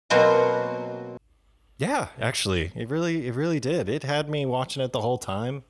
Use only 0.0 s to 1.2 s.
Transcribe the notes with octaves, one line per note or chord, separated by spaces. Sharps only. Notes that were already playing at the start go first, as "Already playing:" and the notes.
B2 F#3 A#3 C4 F#4 B4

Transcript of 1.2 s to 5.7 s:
Yeah, actually, it really, it really did. It had me watching it the whole time.